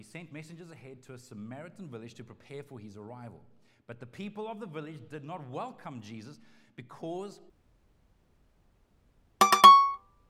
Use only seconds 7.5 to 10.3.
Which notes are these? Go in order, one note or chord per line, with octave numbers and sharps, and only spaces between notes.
D6
D6
C#6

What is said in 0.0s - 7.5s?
sent messengers ahead to a Samaritan village to prepare for his arrival. But the people of the village did not welcome Jesus because